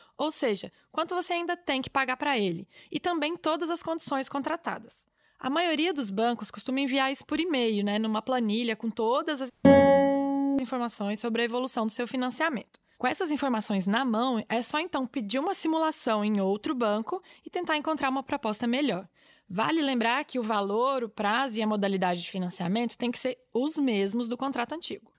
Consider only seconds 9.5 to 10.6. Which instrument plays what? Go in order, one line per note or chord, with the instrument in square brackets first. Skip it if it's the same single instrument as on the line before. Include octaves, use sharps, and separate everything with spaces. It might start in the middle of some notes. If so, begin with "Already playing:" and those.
[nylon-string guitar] C#4